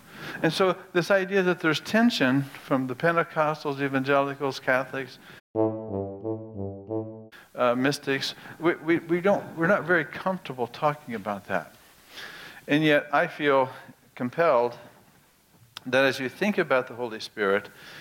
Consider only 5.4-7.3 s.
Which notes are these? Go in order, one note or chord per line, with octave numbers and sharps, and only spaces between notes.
A2
G2
A2
G2
A2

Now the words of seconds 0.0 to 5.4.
And so this idea that there's tension from the Pentecostals, evangelicals, Catholics,